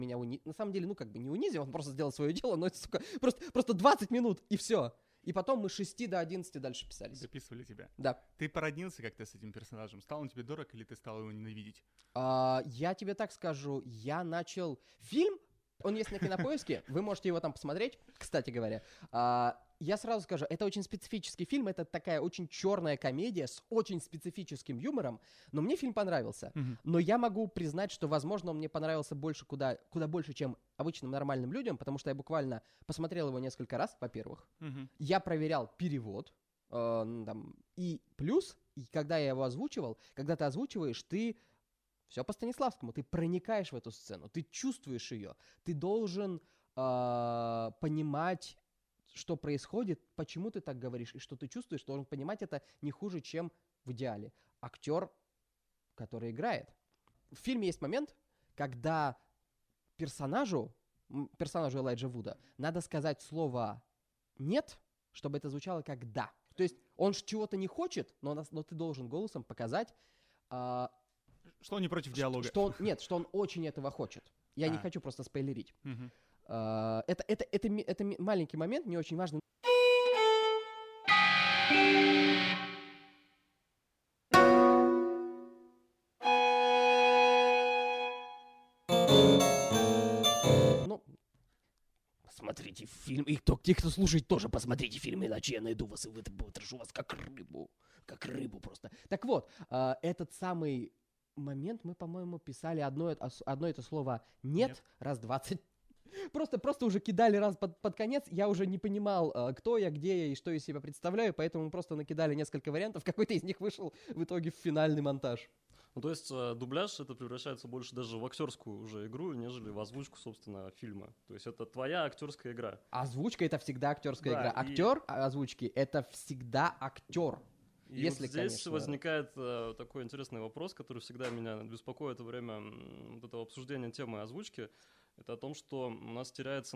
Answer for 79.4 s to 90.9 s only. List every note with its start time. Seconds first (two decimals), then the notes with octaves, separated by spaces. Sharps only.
79.64 B4
80.14 A4
81.09 F#3 F4 G5 G#5 D#6 B6
81.70 D4 G4 D7 E7
84.34 B3 F4 F#4 C#5
86.23 B3 G#5
88.89 F3 A#3
89.08 F2 C#3 F#3 G#3 C#4 D4
89.40 C#5 E5 F5 A#5
89.71 A2 A#3 G5
90.24 D5 F5 D6
90.43 D2 G2 C3 E3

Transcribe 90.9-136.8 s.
но... Посмотрите фильм, и кто, те, кто слушает, тоже посмотрите фильм, иначе я найду вас и вытащу вас как рыбу, как рыбу просто. Так вот, а, этот самый момент мы, по-моему, писали одно, это- ос- одно это слово «нет», Нет. раз двадцать. Просто, просто уже кидали раз под, под конец, я уже не понимал, а, кто я, где я и что из себя представляю, поэтому просто накидали несколько вариантов, какой-то из них вышел в итоге в финальный монтаж. Ну, то есть э, дубляж это превращается больше даже в актерскую уже игру, нежели в озвучку, собственно, фильма. То есть это твоя актерская игра. Озвучка это всегда актерская Да, игра. и- Актер озвучки это всегда актер. И Если, вот здесь конечно- возникает э, такой интересный вопрос, который всегда меня беспокоит во время вот этого обсуждения темы озвучки. Это о том, что у нас теряется,